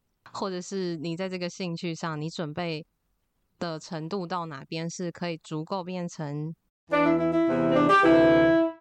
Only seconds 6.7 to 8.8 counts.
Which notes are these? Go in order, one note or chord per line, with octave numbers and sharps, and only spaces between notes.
E2 E3 D4
E4
E4
E4
E2 C3 E3
C4
D4
G4
D2 C3 E3 E4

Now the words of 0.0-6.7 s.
或者是你在这个兴趣上，你准备的程度到哪边是可以足够变成